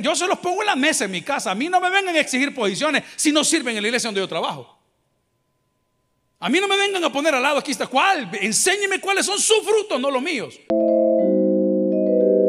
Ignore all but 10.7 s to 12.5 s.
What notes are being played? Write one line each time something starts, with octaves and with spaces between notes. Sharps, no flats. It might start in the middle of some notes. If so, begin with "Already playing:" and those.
Already playing: A3 E4 C5 E5
D#5
C5
G3 B3 D#4 F#4
D#5
B4
G4